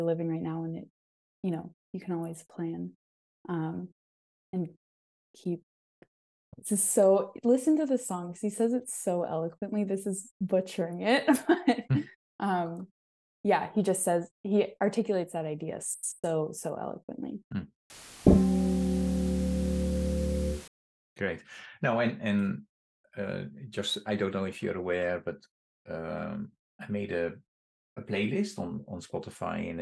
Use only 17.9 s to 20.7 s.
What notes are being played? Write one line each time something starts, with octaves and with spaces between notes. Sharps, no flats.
D2 F#3 C4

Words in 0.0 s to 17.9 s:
living right now. And it, you know, you can always plan um, and keep. This is so, listen to the song 'cause he says it so eloquently. This is butchering it. but, um, yeah, he just says, he articulates that idea so, so eloquently.